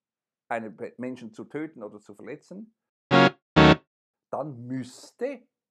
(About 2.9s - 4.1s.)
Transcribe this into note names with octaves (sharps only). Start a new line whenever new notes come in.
C#3 F#3 A#3 C#4 F4
D#2 D#3 F#3 A3 C#4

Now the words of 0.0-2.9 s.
einen Menschen zu töten oder zu verletzen,